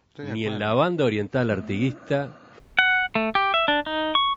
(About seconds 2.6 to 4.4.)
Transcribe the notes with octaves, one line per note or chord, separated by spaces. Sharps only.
F#5
A3
G4
E5
D4
D#4
C#6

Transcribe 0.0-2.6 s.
ni en la banda oriental artiguista,